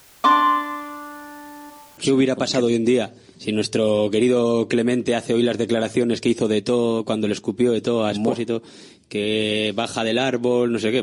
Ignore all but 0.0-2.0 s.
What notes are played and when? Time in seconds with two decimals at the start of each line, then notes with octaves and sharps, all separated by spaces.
0.24 D4 C6 D6